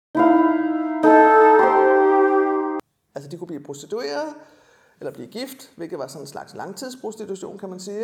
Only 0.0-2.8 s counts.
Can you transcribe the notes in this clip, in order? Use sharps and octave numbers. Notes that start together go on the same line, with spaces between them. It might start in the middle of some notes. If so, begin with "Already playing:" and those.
D#4 E4 F5
D#4 A4
G4 C5 C6